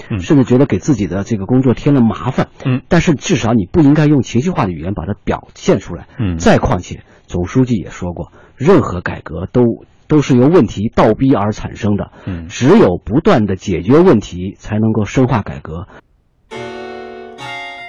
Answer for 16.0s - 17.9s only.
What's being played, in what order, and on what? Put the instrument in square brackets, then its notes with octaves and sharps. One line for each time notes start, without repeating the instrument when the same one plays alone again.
[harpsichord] E2 A#2 A4 [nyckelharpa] F#4
[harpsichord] C#4 D#4 A5 [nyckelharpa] F5 A#5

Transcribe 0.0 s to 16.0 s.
甚至觉得给自己的这个工作添了麻烦。嗯，但是至少你不应该用情绪化的语言把它表现出来。嗯，再况且总书记也说过，任何改革都。都是由问题倒逼而产生的，嗯，只有不断的解决问题，才能够深化改革。